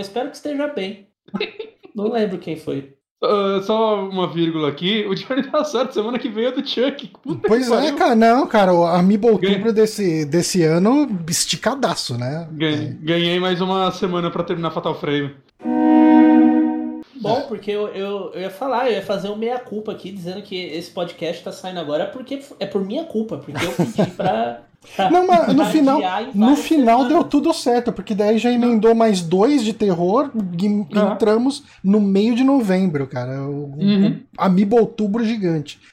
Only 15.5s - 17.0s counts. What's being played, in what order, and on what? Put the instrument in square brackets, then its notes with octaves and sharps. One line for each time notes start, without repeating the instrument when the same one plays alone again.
[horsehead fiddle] B3 D#4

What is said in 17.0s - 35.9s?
Bom, é. porque eu, eu, eu ia falar, eu ia fazer um meia-culpa aqui, dizendo que esse podcast tá saindo agora porque é por minha culpa, porque eu pedi pra, não, mas no final, no final deu tudo certo, porque daí já emendou mais dois de terror e entramos no meio de novembro, cara. O, uhum. o Amiibo Outubro gigante.